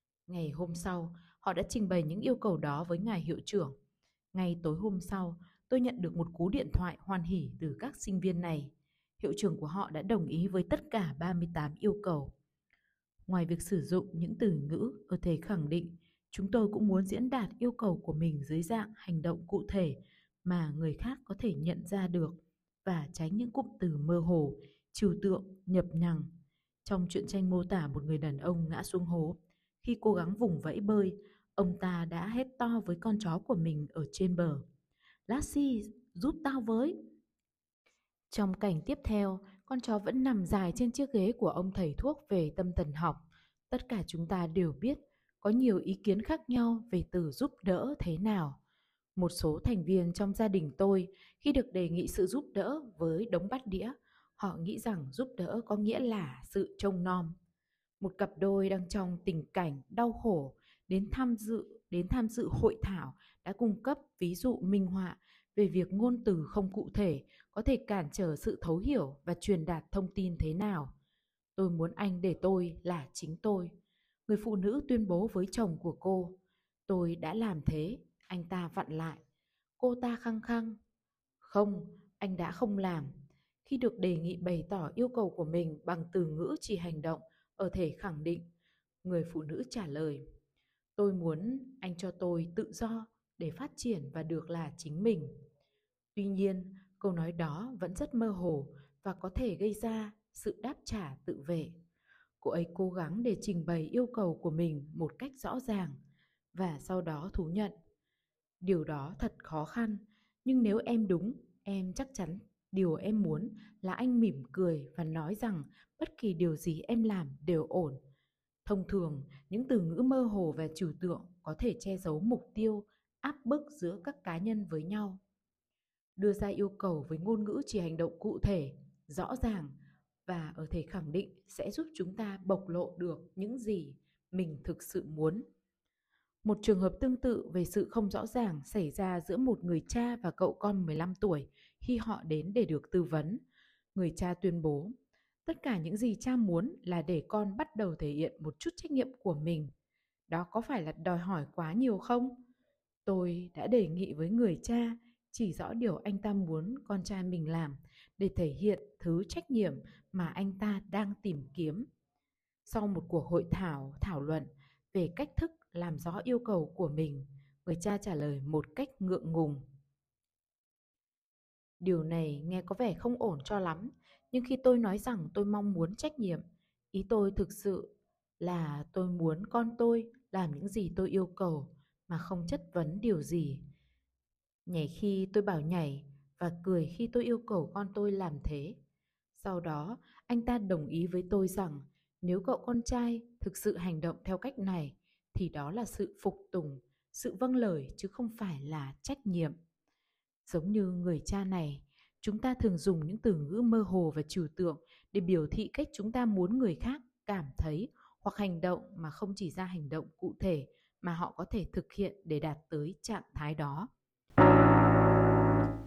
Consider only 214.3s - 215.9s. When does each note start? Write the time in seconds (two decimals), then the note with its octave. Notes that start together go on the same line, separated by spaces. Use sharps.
214.37 A1 D4 F#4 C#5 A#5 E6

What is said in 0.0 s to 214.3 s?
Ngày hôm sau, họ đã trình bày những yêu cầu đó với ngài hiệu trưởng. Ngay tối hôm sau, tôi nhận được một cú điện thoại hoan hỉ từ các sinh viên này. Hiệu trưởng của họ đã đồng ý với tất cả 38 yêu cầu. Ngoài việc sử dụng những từ ngữ ở thể khẳng định, chúng tôi cũng muốn diễn đạt yêu cầu của mình dưới dạng hành động cụ thể mà người khác có thể nhận ra được và tránh những cụm từ mơ hồ, trừu tượng, nhập nhằng. Trong truyện tranh mô tả một người đàn ông ngã xuống hố, khi cố gắng vùng vẫy bơi, ông ta đã hét to với con chó của mình ở trên bờ. Lassie, giúp tao với! Trong cảnh tiếp theo, con chó vẫn nằm dài trên chiếc ghế của ông thầy thuốc về tâm thần học. Tất cả chúng ta đều biết có nhiều ý kiến khác nhau về từ giúp đỡ thế nào. Một số thành viên trong gia đình tôi khi được đề nghị sự giúp đỡ với đống bát đĩa, họ nghĩ rằng giúp đỡ có nghĩa là sự trông nom. Một cặp đôi đang trong tình cảnh đau khổ đến tham dự đến tham dự hội thảo đã cung cấp ví dụ minh họa về việc ngôn từ không cụ thể có thể cản trở sự thấu hiểu và truyền đạt thông tin thế nào. Tôi muốn anh để tôi là chính tôi. Người phụ nữ tuyên bố với chồng của cô, tôi đã làm thế, anh ta vặn lại. Cô ta khăng khăng, không, anh đã không làm. Khi được đề nghị bày tỏ yêu cầu của mình bằng từ ngữ chỉ hành động ở thể khẳng định, người phụ nữ trả lời, tôi muốn anh cho tôi tự do để phát triển và được là chính mình. Tuy nhiên, câu nói đó vẫn rất mơ hồ và có thể gây ra sự đáp trả tự vệ. Cô ấy cố gắng để trình bày yêu cầu của mình một cách rõ ràng và sau đó thú nhận. Điều đó thật khó khăn, nhưng nếu em đúng, em chắc chắn điều em muốn là anh mỉm cười và nói rằng bất kỳ điều gì em làm đều ổn. Thông thường, những từ ngữ mơ hồ và trừu tượng có thể che giấu mục tiêu áp bức giữa các cá nhân với nhau đưa ra yêu cầu với ngôn ngữ chỉ hành động cụ thể rõ ràng và ở thể khẳng định sẽ giúp chúng ta bộc lộ được những gì mình thực sự muốn một trường hợp tương tự về sự không rõ ràng xảy ra giữa một người cha và cậu con 15 tuổi khi họ đến để được tư vấn. Người cha tuyên bố, tất cả những gì cha muốn là để con bắt đầu thể hiện một chút trách nhiệm của mình. Đó có phải là đòi hỏi quá nhiều không? Tôi đã đề nghị với người cha chỉ rõ điều anh ta muốn con trai mình làm để thể hiện thứ trách nhiệm mà anh ta đang tìm kiếm. Sau một cuộc hội thảo thảo luận về cách thức làm rõ yêu cầu của mình, người cha trả lời một cách ngượng ngùng. Điều này nghe có vẻ không ổn cho lắm, nhưng khi tôi nói rằng tôi mong muốn trách nhiệm, ý tôi thực sự là tôi muốn con tôi làm những gì tôi yêu cầu mà không chất vấn điều gì. Nhảy khi tôi bảo nhảy và cười khi tôi yêu cầu con tôi làm thế. Sau đó, anh ta đồng ý với tôi rằng nếu cậu con trai thực sự hành động theo cách này thì đó là sự phục tùng, sự vâng lời chứ không phải là trách nhiệm. Giống như người cha này, chúng ta thường dùng những từ ngữ mơ hồ và trừu tượng để biểu thị cách chúng ta muốn người khác cảm thấy hoặc hành động mà không chỉ ra hành động cụ thể mà họ có thể thực hiện để đạt tới trạng thái đó.